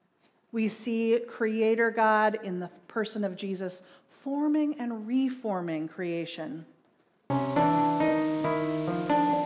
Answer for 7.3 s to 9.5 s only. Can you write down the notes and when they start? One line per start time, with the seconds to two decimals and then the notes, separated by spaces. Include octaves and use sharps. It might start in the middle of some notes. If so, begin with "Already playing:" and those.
Already playing: C3 C#4
7.56 E3 D4
8.00 D#3 D#4
8.44 D#3 E4
8.88 F3
9.10 D4